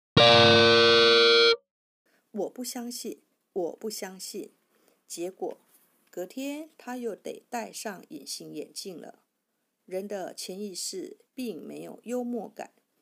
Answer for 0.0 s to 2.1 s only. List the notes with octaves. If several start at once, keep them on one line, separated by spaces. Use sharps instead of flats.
A#4 D5